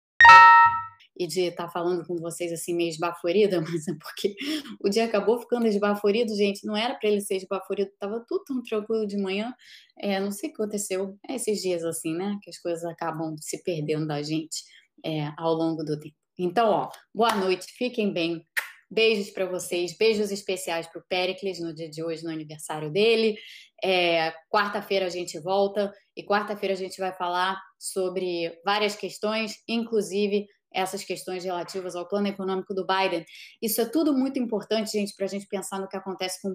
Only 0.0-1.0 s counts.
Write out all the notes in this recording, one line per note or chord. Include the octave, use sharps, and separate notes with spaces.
A#5 E6 A#6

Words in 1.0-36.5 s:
e de estar falando com vocês assim meio esbaforida, mas é porque o dia acabou ficando esbaforido, gente. Não era para ele ser esbaforido, tava tudo tão tranquilo de manhã. É, não sei o que aconteceu. É esses dias assim, né? Que as coisas acabam se perdendo da gente é, ao longo do tempo. Então, ó, boa noite, fiquem bem. Beijos para vocês, beijos especiais para o Pericles no dia de hoje, no aniversário dele. É, quarta-feira a gente volta e quarta-feira a gente vai falar sobre várias questões, inclusive essas questões relativas ao plano econômico do Biden. Isso é tudo muito importante, gente, para a gente pensar no que acontece com o